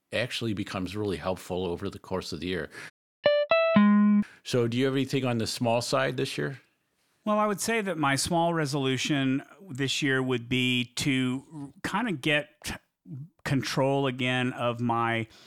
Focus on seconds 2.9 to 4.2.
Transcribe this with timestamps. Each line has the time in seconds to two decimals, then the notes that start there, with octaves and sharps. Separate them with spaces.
3.26 D5
3.51 E5
3.76 G#3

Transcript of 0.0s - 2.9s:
actually becomes really helpful over the course of the year.